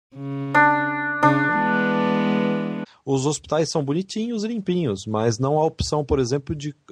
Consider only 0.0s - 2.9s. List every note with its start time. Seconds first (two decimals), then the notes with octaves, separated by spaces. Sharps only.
0.16 C#3
0.54 D4
1.23 C#3 D4
1.54 E3 G#3 B3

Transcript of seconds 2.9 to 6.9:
Os hospitais são bonitinhos e limpinhos, mas não há opção, por exemplo, de